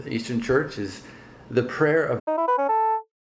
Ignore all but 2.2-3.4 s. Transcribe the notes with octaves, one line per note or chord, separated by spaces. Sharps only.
D#4
E4
B4
C#4
A4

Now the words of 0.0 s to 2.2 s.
the Eastern Church is the prayer of